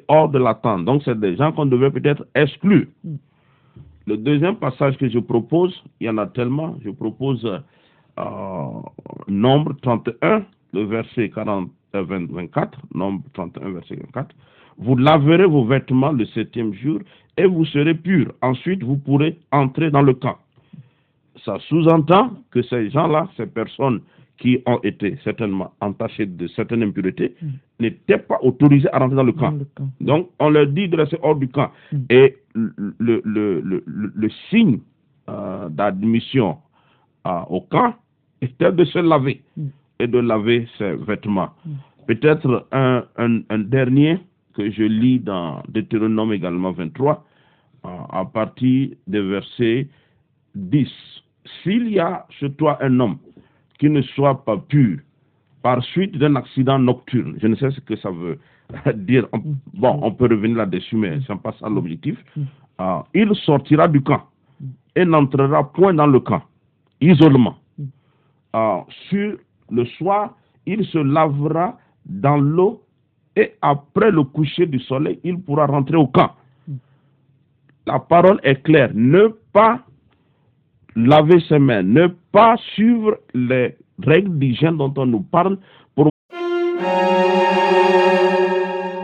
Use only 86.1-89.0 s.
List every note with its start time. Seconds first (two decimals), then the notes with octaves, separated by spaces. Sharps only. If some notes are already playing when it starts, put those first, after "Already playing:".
86.34 F4
86.79 F#3 G3 G#5 A#5